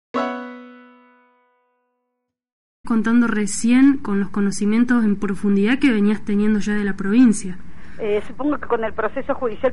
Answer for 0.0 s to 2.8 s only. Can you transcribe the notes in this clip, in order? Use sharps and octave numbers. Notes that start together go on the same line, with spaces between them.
B3 C#5 E5 F#5